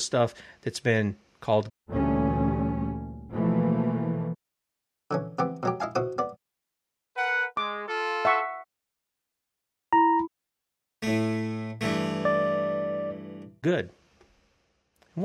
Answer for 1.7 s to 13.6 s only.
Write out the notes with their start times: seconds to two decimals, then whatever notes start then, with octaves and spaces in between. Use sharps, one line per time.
1.90 D2 A#2 E3 G3 A3 C#4
3.31 B2 E3 F3 A3 A#3
5.11 D3 E3 C#4
5.39 C3 E3 B3 G4
5.63 B2 F#3 G4
5.80 E4 D#5 F5 G#5
5.95 B2 E4 F#4 C5 D#6
6.18 B3 D5
7.17 A#4 B4 F#5
7.57 G#3 D6
7.88 F4 A4
8.25 E5 F#5 C#6
9.93 E4 A#5 B5
11.03 A2 A3
11.81 G2 E3 A3
12.25 D5